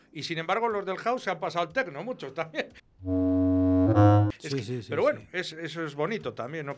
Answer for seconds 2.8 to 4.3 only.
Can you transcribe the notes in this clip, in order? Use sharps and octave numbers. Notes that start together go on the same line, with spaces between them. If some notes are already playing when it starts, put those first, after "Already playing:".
F#2
A2
G#2